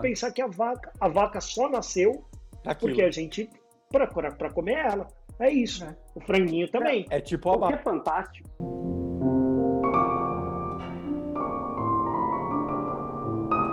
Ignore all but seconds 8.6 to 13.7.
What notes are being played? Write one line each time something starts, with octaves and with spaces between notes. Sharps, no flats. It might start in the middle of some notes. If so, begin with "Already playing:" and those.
Already playing: C3 F3 A#3
F2
C3
A#3
C#6
F3 D6
F2
F3
D4
D6
A#3 C#6
A2 C6
A#5
F3 B5
C#6
D4 D6
D6
A#3 D6
A2
D#6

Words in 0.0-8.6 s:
pensar que a vaca, a vaca só nasceu Aquilo. porque a gente para para comer ela. É isso. É. O franguinho também. É tipo a O que é fantástico.